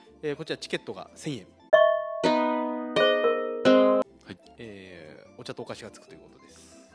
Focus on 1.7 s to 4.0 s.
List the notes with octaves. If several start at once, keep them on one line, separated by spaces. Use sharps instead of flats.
D#5 E5 C#6
B3 D#4 B4
G#4 C5 D#5
A#4
G#3 C4 C5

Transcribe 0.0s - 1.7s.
えーこちらチケットが1000円、